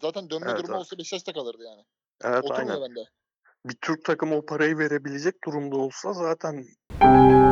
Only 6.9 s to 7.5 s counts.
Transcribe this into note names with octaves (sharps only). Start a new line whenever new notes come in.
C3 G3 G5
G#5
G#5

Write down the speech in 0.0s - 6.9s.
Zaten dönme Evet, durumu evet. olsa Beşiktaş'ta kalırdı yani. Evet Oturmuyor aynen. bende. bir Türk takımı o parayı verebilecek durumda olsa zaten